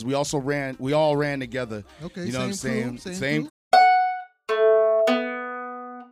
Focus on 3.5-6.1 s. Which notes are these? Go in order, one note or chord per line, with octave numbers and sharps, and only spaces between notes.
F#5
A3
B3